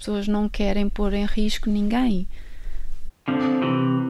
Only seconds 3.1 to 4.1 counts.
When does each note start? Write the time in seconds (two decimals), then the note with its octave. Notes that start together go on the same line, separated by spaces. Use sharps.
3.28 D3 F3 C4
3.62 C3 E3 E4